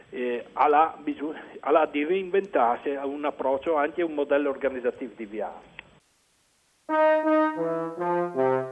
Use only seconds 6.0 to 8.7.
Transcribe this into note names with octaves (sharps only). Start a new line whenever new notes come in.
D#4
D#4
E3
F3
C3